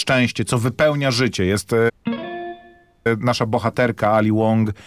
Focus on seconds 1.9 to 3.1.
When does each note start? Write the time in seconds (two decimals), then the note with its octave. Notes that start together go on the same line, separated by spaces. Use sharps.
2.07 A#3
2.12 C#5
2.18 E4
2.23 F4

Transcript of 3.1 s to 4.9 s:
nasza bohaterka Ali Wong,